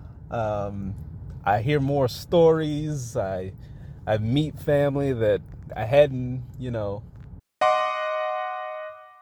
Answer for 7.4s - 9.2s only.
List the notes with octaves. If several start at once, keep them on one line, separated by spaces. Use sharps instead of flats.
D#5 F#5 C6 D6